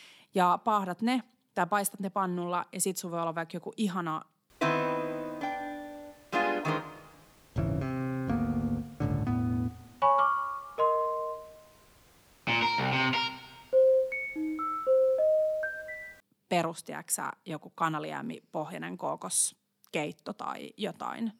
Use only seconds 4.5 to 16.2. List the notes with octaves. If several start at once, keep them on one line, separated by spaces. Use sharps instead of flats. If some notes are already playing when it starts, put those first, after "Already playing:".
D#3 B3 C4 D#4 E4 B4
D4 G5
G3 G#3 B3 D4 F4 G#4
D#3 E3 G#3 D4 A#4 C5
D#1 G#1 C#3 E3
C3
G#1 D2 A#3 B3
G1 C#2 A2 D3
E1 A2 B3
C#5 G#5 B5 C#6
C#6 D6 F6
A#4 D#5 C6
A#2
A#4
C2
C3
A#4
C5
C#7
D#4
E6
C5
D#5
G6
B6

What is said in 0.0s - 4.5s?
ja paahdat ne tai paistat ne pannulla ja sit sun voi olla vaikka joku ihana